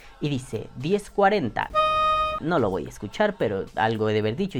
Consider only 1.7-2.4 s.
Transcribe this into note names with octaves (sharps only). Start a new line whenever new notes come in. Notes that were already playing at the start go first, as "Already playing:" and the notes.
D#5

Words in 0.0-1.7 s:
Y dice, 10.40.